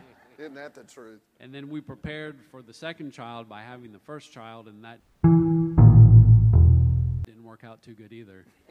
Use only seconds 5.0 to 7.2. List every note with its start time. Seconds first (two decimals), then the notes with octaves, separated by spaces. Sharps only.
5.24 E3
5.78 A1 A#2 D#3
6.53 E1